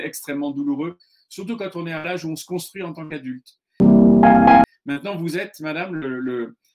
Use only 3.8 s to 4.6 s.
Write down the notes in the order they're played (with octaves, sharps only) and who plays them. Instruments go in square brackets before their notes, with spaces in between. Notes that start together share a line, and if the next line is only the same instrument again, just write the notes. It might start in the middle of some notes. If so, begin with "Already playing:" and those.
Already playing: [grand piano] F2 C3 E3 G3 A#3
F5 G#5
F5 G#5